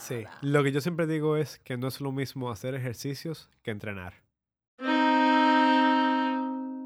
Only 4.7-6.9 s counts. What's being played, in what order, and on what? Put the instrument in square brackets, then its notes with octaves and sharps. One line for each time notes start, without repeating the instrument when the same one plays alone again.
[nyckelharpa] C4 D#4